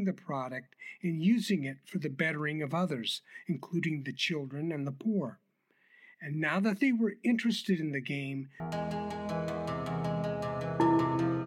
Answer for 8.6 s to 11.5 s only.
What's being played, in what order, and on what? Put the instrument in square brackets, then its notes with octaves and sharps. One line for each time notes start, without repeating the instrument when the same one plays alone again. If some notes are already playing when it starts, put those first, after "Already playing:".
Already playing: [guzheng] E2
G#3
G#3
G#3
E3
E2
C3
E2
G#3
G#3
C3
E3
[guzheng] C3 [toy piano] E4
[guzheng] C3
F3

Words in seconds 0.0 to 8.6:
the product and using it for the bettering of others, including the children and the poor. And now that they were interested in the game,